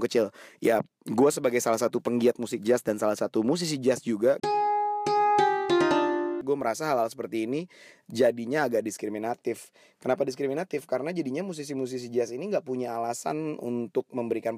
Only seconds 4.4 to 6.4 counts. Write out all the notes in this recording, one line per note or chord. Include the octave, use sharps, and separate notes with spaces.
G#4
G#4
G4
F4
D#4
D4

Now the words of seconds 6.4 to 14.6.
gue merasa hal-hal seperti ini jadinya agak diskriminatif. Kenapa diskriminatif? Karena jadinya musisi-musisi jazz ini nggak punya alasan untuk memberikan